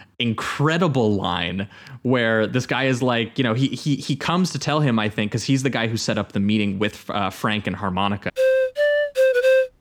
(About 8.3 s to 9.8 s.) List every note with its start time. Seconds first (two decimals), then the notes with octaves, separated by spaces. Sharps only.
8.37 C5
8.77 D5
9.16 C5
9.34 B4
9.42 C5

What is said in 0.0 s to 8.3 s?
incredible line where this guy is like, you know, he he he comes to tell him, I think, because he's the guy who set up the meeting with uh, Frank and Harmonica,